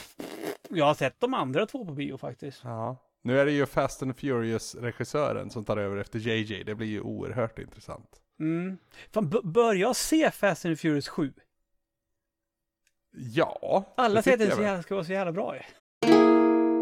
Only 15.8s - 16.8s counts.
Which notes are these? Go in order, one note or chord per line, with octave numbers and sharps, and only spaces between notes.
A#3 E4 G#4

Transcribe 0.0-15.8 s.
jag har sett de andra två på bio faktiskt. Ja. Nu är det ju Fast and Furious-regissören som tar över efter JJ. Det blir ju oerhört intressant. Mm. Fan, bör jag se Fast and Furious 7? Ja, Alla säger att den ska vara så jävla bra.